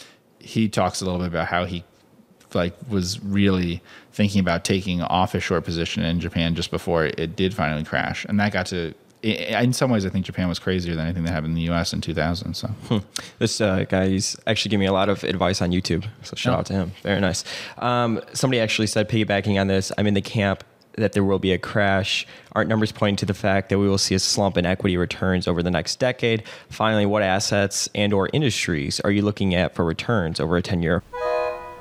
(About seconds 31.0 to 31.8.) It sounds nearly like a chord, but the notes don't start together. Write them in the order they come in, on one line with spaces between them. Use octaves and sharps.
B4 G#5 D#5 F4